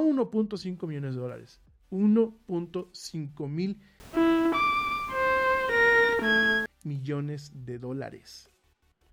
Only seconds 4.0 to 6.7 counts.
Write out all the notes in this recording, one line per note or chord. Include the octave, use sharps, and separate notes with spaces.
E4
D6
C5
A#4 A#6
A3 G#6